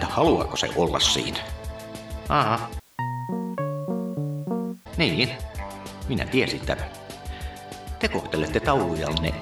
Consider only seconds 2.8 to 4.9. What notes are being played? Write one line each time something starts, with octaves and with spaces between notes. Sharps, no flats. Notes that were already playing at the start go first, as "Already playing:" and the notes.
B2 A#5
F#3 A#3
D3 C#5
F#3 A#3
D3
F#3 A#3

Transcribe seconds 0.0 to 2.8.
haluaako se olla siinä. Aha,